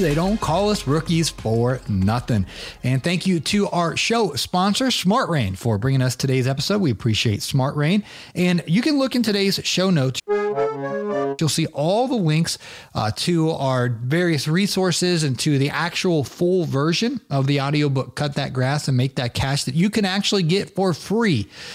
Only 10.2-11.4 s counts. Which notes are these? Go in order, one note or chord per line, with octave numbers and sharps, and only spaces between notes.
G#3 G#4
C#3
A4
C#3
C#5
G#3
C#3 D5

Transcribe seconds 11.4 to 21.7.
You'll see all the links uh, to our various resources and to the actual full version of the audiobook, Cut That Grass and Make That Cash, that you can actually get for free.